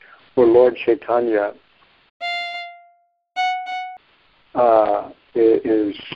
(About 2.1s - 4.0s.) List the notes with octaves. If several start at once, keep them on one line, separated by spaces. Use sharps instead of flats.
F5
F#5
F#5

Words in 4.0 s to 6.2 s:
uh, is